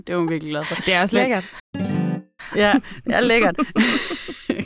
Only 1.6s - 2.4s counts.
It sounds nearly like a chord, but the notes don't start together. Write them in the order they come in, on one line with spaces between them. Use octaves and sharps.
C#4 G3 B3 D3 F3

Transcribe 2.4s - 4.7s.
ja, det er lækkert.